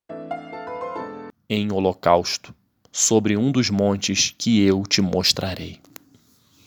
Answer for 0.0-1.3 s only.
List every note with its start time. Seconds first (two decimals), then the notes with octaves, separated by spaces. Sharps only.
0.09 F2 E3 A3 D4 E5
0.31 F5
0.52 A4 A5
0.67 B4 B5
0.81 C5 C6
0.95 E2 B2 G#3 D4 A4 A5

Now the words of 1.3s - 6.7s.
em holocausto, sobre um dos montes que eu te mostrarei.